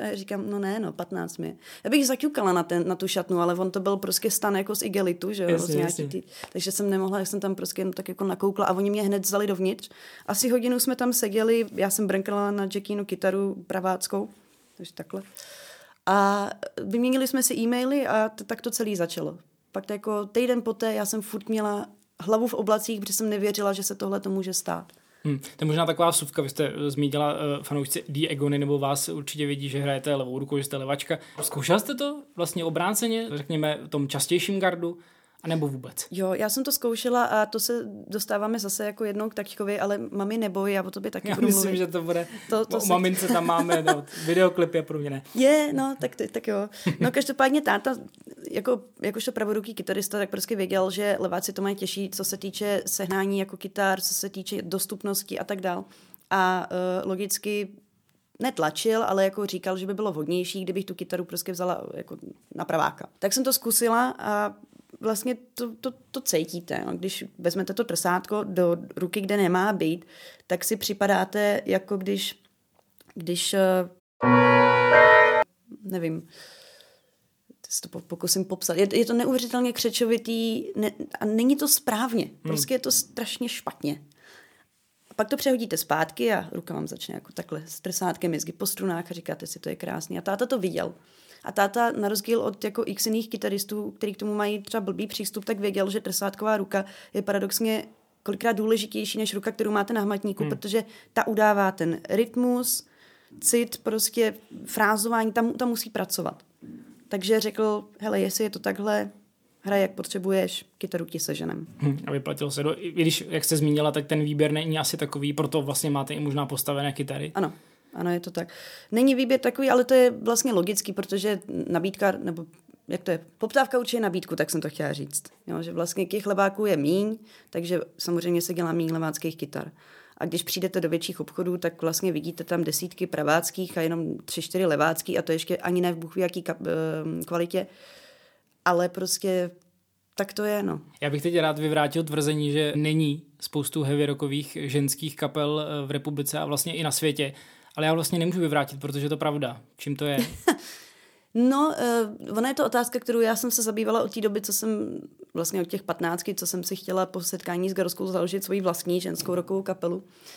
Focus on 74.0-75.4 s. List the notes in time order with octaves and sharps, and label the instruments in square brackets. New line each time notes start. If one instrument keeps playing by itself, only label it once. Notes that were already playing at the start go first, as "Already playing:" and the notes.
[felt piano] B2 [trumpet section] A#4 B4 [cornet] C#5
[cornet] A4 [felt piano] D5 G6 C7 [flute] D#5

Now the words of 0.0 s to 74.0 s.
A já říkám, no ne, no, 15 mi. Já bych zaťukala na, ten, na tu šatnu, ale on to byl prostě stan jako z igelitu, že jo, jasně. Ty, takže jsem nemohla, jak jsem tam prostě jen tak jako nakoukla a oni mě hned vzali dovnitř. Asi hodinu jsme tam seděli, já jsem brnkala na Jackinu kytaru praváckou, takže takhle. A vyměnili jsme si e-maily a t- tak to celé začalo. Pak jako týden poté já jsem furt měla hlavu v oblacích, protože jsem nevěřila, že se tohle to může stát. Hmm. To je možná taková vsuvka, vy jste eh, zmínila uh, fanoušci D. Egony, nebo vás určitě vidí, že hrajete levou rukou, že jste levačka. Zkoušel jste to vlastně obráceně, řekněme, v tom častějším gardu? A nebo vůbec? Jo, já jsem to zkoušela a to se dostáváme zase jako jednou k taťkovi, ale mami neboj, já o tobě taky já budu myslím, mluvit. že to bude, to, to o se... mamince tam máme, no, videoklip je pro mě ne. Je, no, tak, tak jo. No každopádně táta, jako, jakožto pravoruký kytarista, tak prostě věděl, že leváci to mají těžší, co se týče sehnání jako kytar, co se týče dostupnosti a tak dál. A uh, logicky netlačil, ale jako říkal, že by bylo vhodnější, kdybych tu kytaru prostě vzala jako na praváka. Tak jsem to zkusila a vlastně to, to, to cítíte. No. Když vezmete to trsátko do ruky, kde nemá být, tak si připadáte, jako když, když eh,